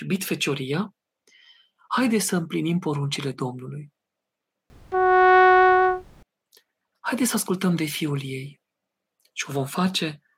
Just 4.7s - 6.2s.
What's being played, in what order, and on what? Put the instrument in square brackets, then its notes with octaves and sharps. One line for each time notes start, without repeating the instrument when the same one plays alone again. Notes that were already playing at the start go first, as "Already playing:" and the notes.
[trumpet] F#4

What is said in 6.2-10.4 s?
Haideți să ascultăm de Fiul ei și o vom face